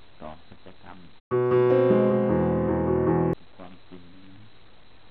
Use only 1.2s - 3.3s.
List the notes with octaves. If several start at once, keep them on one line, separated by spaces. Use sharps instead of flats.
B2
B2
C4
G#3
B2
E2
C4
E2
B2
E2